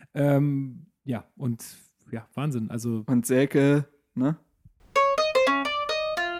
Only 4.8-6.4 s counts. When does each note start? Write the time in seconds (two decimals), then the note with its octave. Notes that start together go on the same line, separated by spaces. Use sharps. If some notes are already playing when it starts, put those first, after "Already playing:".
4.96 C#5
5.18 D#5
5.35 C5
5.47 C#4
5.65 D5
5.89 D#5
6.17 F4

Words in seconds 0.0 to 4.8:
Ähm, ja, und ja, Wahnsinn. Also und Selke, ne?